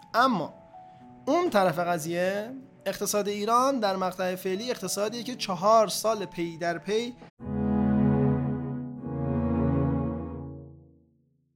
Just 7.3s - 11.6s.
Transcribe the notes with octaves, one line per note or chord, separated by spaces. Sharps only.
E2 C#3 G#3 B3
E2 C#3 E3 A#3 C#4